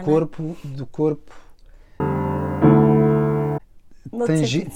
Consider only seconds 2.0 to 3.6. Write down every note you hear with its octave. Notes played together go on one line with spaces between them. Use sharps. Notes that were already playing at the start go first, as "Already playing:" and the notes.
Already playing: F1 F2 D3 G3
D2 D3 A3 E4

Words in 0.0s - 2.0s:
corpo, do corpo